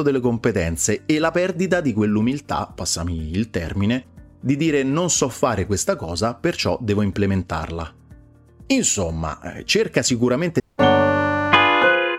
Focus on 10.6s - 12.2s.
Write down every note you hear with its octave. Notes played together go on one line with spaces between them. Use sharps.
G1 F#3 A#3 D4 C#5 F#5 G7
F4 G#4 B4 G#5
C5 F#6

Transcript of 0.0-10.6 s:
delle competenze e la perdita di quell'umiltà, passami il termine, di dire non so fare questa cosa, perciò devo implementarla. Insomma, cerca sicuramente